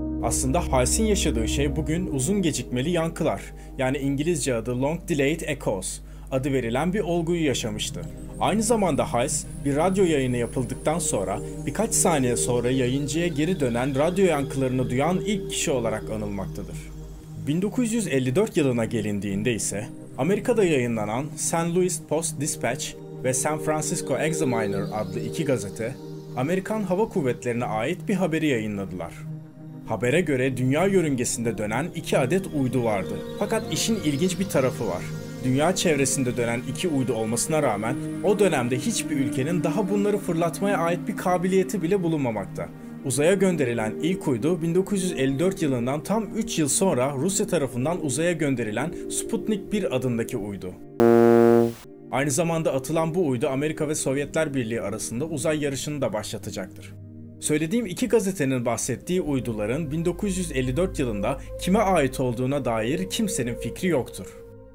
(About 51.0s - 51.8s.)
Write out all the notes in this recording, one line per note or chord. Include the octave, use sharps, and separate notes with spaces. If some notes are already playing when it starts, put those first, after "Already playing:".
Already playing: A#2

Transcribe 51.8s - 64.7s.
Aynı zamanda atılan bu uydu Amerika ve Sovyetler Birliği arasında uzay yarışını da başlatacaktır. Söylediğim iki gazetenin bahsettiği uyduların 1954 yılında kime ait olduğuna dair kimsenin fikri yoktur.